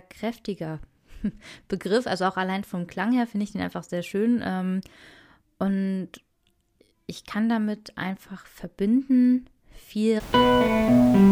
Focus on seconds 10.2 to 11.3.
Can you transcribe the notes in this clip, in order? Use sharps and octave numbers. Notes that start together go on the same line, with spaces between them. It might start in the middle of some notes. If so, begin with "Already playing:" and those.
B2 B4
A3
B2
G3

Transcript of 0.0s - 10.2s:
kräftiger Begriff. Also auch allein vom Klang her finde ich den einfach sehr schön. Ähm, und ich kann damit einfach verbinden, viel